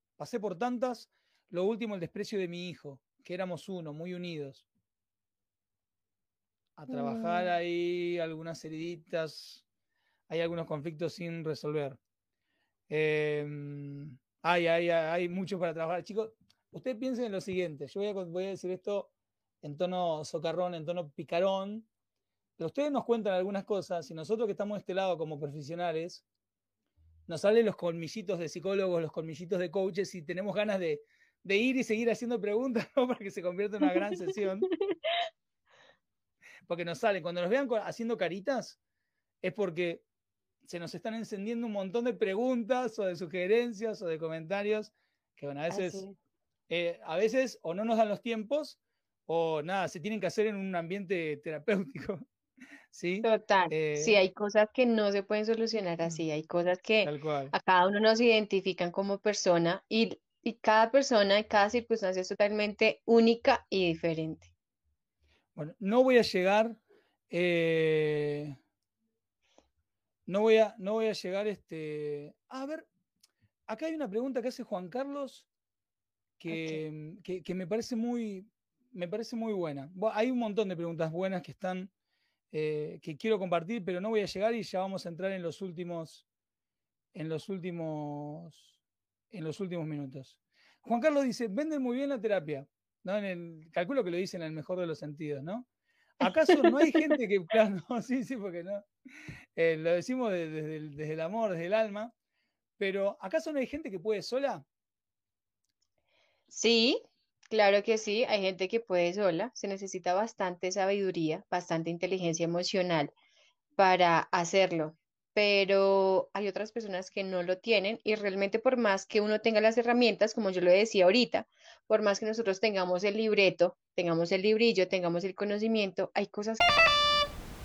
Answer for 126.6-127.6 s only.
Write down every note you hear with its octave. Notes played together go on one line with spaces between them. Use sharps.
F5
D5
E5
D5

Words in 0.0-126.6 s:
Pasé por tantas. Lo último, el desprecio de mi hijo, que éramos uno, muy unidos. A trabajar mm. ahí, algunas heriditas, hay algunos conflictos sin resolver. Eh, hay, hay, hay mucho para trabajar. Chicos, ustedes piensen en lo siguiente. Yo voy a, decir esto en tono socarrón, en tono picarón, pero ustedes nos cuentan algunas cosas y nosotros que estamos de este lado como profesionales, nos salen los colmillitos de psicólogos, los colmillitos de coaches y tenemos ganas de, ir y seguir haciendo preguntas para que se convierta en una gran sesión. Porque nos salen, cuando nos vean haciendo caritas, es porque se nos están encendiendo un montón de preguntas o de sugerencias o de comentarios que, bueno, a veces, eh, a veces o no nos dan los tiempos o nada, se tienen que hacer en un ambiente terapéutico. ¿Sí? Total. Eh, sí, hay cosas que no se pueden solucionar así, hay cosas que a cada uno nos identifican como persona y, cada persona y cada circunstancia es totalmente única y diferente. Bueno, no voy a llegar, eh, no voy a, no voy a llegar este, a ver, acá hay una pregunta que hace Juan Carlos que, que me parece muy, me parece muy buena. Hay un montón de preguntas buenas que están eh, que quiero compartir, pero no voy a llegar y ya vamos a entrar en los últimos, en los últimos, en los últimos minutos. Juan Carlos dice, venden muy bien la terapia. ¿no? En el, calculo que lo dice en el mejor de los sentidos, ¿no? ¿Acaso no hay gente que, claro, sí, sí, porque no, eh, lo decimos desde, el, desde el amor, desde el alma, pero ¿acaso no hay gente que puede sola? Sí, Claro que sí, hay gente que puede sola, se necesita bastante sabiduría, bastante inteligencia emocional para hacerlo, pero hay otras personas que no lo tienen y realmente por más que uno tenga las herramientas, como yo lo decía ahorita, por más que nosotros tengamos el libreto, tengamos el librillo, tengamos el conocimiento, hay cosas